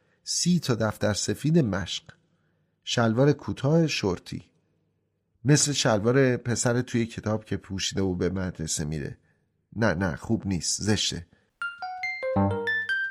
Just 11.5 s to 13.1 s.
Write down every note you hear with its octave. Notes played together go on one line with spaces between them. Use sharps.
F6
F#5
C7
C5
G2
A#4
A6
G6